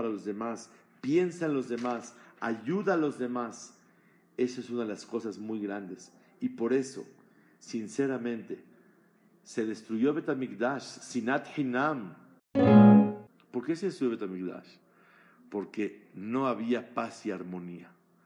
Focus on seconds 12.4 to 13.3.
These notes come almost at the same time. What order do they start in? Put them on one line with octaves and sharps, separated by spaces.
C#4 B3 A#2 G#3